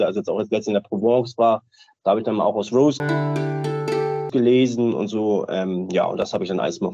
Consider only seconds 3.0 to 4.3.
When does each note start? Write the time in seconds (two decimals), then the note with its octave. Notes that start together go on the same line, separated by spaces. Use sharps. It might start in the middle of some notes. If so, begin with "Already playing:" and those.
Already playing: D3 G3 D4
3.09 E4
3.36 G4
3.64 A4
3.88 G4 A4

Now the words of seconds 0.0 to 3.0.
also jetzt auch jetzt letztens in der Provence war, da habe ich dann mal auch aus Rose